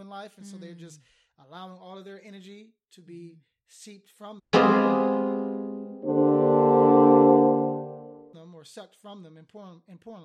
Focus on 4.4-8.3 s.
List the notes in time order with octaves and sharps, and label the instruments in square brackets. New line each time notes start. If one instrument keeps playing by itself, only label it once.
[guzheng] G#3 B3 C4 F4 G4 D#5
[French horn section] D3 A#3 D4 G4 C5